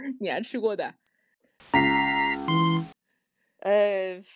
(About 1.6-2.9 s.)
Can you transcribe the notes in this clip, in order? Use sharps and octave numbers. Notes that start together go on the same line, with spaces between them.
C#2 A#5 B6 C7
E3 C6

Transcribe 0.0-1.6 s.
你还吃过的，